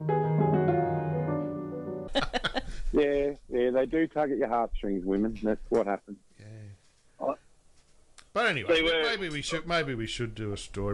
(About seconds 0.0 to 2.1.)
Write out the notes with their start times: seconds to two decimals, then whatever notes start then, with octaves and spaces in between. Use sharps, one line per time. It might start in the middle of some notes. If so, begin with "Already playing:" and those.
Already playing: D#3
0.09 B3 G#4
0.24 D#3
0.38 F#2 G#4
0.52 F#2 F#4
0.68 F#3 F4
0.83 D#3
0.97 D#3
1.13 B3
1.28 F#3 D4
1.41 F#3
1.56 F#3
1.72 B3
1.86 F#3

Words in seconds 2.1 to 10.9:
yeah, yeah, they do tug at your heartstrings, women. That's what happens. But anyway, were- maybe we should maybe we should do a story.